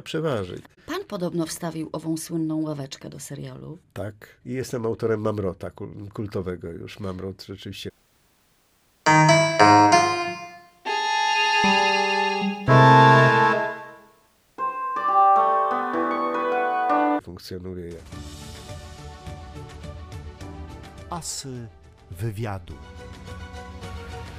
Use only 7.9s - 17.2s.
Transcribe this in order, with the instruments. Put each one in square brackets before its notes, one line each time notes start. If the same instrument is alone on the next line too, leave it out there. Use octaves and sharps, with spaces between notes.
[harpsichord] D#3
E4
G#2
F4
[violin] G#4 F7 [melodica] A5
[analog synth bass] G3
[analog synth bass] C3 [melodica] G#3 A3 E4 [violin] A#4 A5
[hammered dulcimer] C5
D5
G4
A3
B3
E3
C#6
B4
F#5
D4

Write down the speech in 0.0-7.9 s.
przeważyć. Pan podobno wstawił ową słynną ławeczkę do serialu. Tak. I jestem autorem Mamrota, kultowego już. Mamrot rzeczywiście